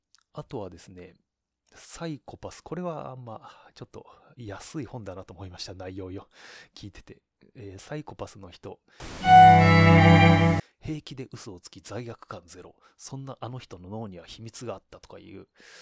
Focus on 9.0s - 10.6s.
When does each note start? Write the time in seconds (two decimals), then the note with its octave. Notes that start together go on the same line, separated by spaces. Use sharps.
9.23 G2 E3 F#5
9.61 E5
9.98 G5